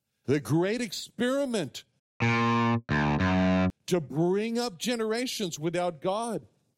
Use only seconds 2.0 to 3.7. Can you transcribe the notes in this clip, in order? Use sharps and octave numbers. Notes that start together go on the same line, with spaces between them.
A#2
D2
F#2